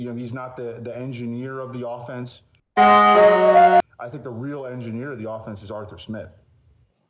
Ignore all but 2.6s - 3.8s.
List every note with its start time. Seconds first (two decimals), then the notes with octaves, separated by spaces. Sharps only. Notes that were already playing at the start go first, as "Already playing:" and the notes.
2.78 G#3 F#5
3.15 F#3 D#5
3.46 D#5
3.54 F5